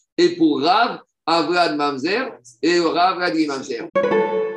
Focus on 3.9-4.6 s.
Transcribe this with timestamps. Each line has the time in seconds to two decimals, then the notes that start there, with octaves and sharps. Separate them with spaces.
3.95 C#5
4.03 B4
4.11 A4